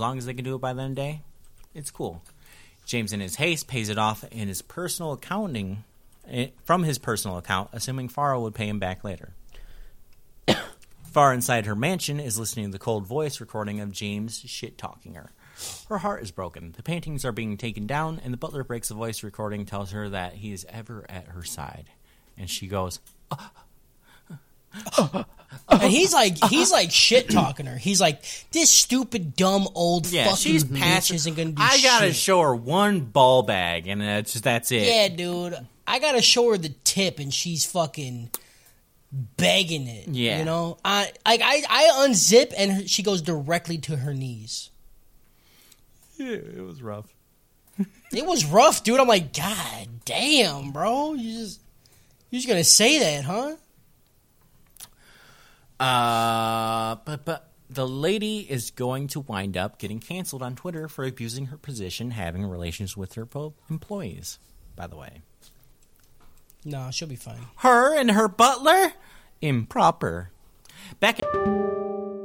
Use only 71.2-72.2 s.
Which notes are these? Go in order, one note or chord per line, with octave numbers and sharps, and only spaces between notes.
D5
G4
G#3